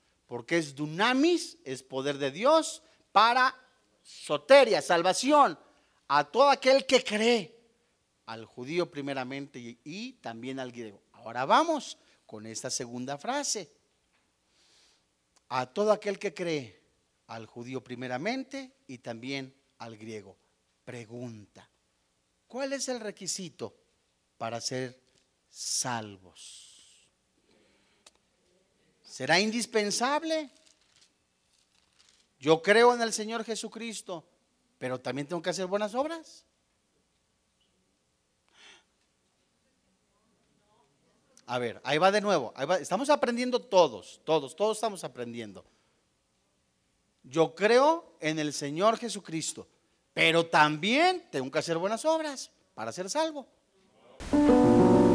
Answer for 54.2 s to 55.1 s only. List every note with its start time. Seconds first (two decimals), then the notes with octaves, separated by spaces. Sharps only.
54.33 D4
54.49 B3
54.63 A#2
54.79 F#3
54.94 D4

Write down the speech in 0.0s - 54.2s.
porque es dunamis, es poder de Dios para soteria, salvación, a todo aquel que cree, al judío primeramente y, y también al griego. Ahora vamos con esta segunda frase. A todo aquel que cree, al judío primeramente y también al griego. Pregunta. ¿Cuál es el requisito para ser salvos? ¿Será indispensable? Yo creo en el Señor Jesucristo, pero también tengo que hacer buenas obras. A ver, ahí va de nuevo. Estamos aprendiendo todos, todos, todos estamos aprendiendo. Yo creo en el Señor Jesucristo, pero también tengo que hacer buenas obras para ser salvo.